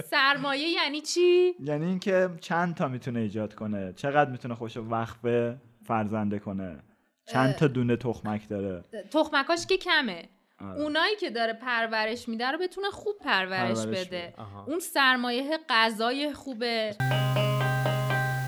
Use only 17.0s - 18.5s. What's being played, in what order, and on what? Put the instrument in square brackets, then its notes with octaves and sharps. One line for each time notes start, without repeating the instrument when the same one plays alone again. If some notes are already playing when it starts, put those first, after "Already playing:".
Already playing: [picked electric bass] C3 [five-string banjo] G4
[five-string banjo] G#3
G#3
G4
G#3
G4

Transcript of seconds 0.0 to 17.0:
سرمایه یعنی چی یعنی اینکه چند تا می‌تونه ایجاد کنه چقدر می‌تونه خوش وقت به فرزنده کنه چند تا دونه تخمک داره تخمکاش که کمه آره. اونایی که داره پرورش میده رو بتونه خوب پرورش, پرورش بده. اون سرمایه غذای خوبه